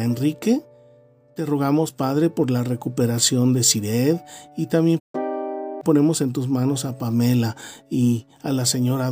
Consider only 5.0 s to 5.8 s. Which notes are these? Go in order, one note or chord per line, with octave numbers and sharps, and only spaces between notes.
C4 D#4 G4 D5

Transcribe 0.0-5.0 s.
Enrique. Te rogamos, Padre, por la recuperación de Sired y también